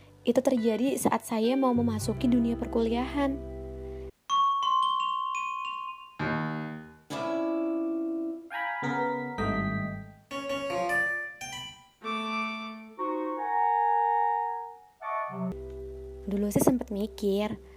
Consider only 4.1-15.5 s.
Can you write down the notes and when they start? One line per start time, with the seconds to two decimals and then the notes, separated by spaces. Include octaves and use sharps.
4.30 C#6
4.63 C6
4.83 G7
5.00 F7
5.35 D#7
5.65 F7
6.19 D#2
7.10 F2 C#4 E4 D5 E5
8.50 F5 G5 G#5 A#5 B5
8.82 C#3 B3 A#4 B6
9.38 G#1 G2 A3 D#5 G5 B6
10.31 C#4
10.50 C#4
10.70 F3
10.89 D5
11.41 G5
11.53 B5
12.02 A3 D6
12.98 D#4 F4 F#4 C5 A#5 C#6
13.37 A#4 F#5 G#5 A#5
15.01 D#5 E5 F#5 A5 C#6 D6
15.30 C3 F#3